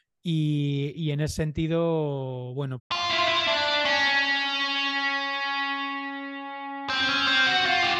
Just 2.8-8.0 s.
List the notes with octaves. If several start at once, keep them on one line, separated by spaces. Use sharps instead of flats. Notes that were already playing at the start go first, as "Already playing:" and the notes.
F4
E4
F4
E4
D4
C#4
C4
C#4
C4
F#4
F4
G4